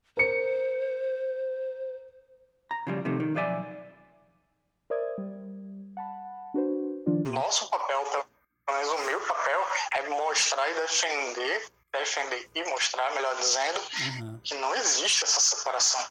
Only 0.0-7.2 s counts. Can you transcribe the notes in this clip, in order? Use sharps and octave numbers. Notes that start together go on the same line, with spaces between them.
A#4 C5 C#7
A#5
C#3 F3 G3
C3 D#3 F3 A3
D#3
B1 F3 B4 D5 E5 G#5
A#4 C5 D5 E5 D#6 G#6
G3
F#5 A5 B5
D4 F#4 B4 C5
D#3 F3 D4 F4 D5